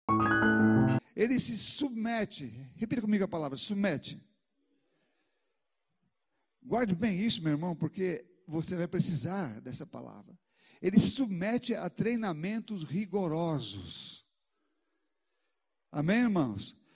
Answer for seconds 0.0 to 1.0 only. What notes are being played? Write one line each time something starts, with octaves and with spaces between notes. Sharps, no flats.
A2 C#6
D#6
A2 G#6
F#6
A3 F#6
A2
C3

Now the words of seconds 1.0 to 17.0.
ele se submete. Repita comigo a palavra: submete. Guarde bem isso, meu irmão, porque você vai precisar dessa palavra. Ele se submete a treinamentos rigorosos. Amém, irmãos?